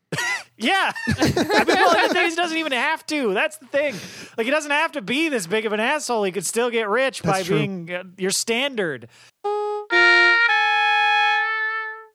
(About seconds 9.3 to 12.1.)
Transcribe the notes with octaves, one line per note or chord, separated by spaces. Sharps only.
G#4
F4 A#4
A4 G#5